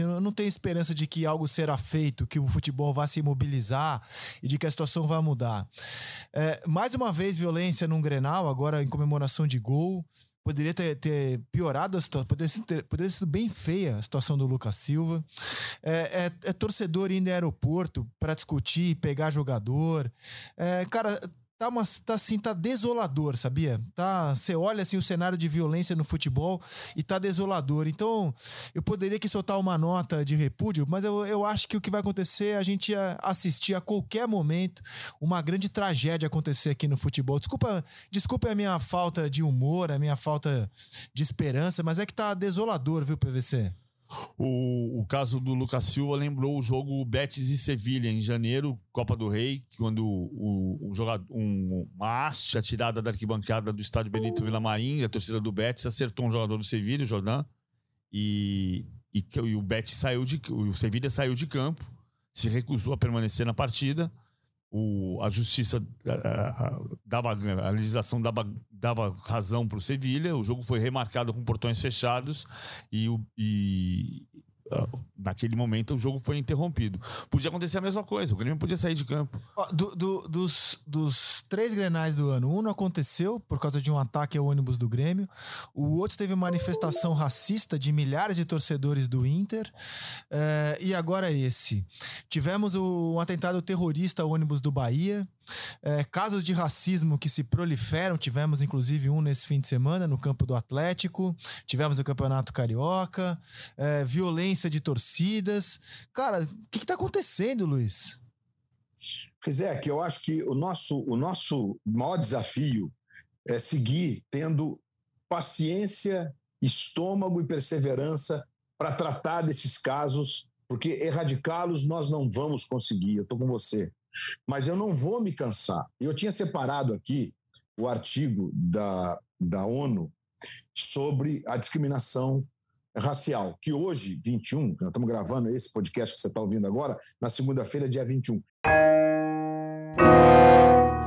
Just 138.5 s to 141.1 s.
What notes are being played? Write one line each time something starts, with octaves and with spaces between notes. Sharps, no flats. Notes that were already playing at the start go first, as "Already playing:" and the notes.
D#3 G#6 D#7
D#2 A#2 F3 B3 F#4 D#5 E7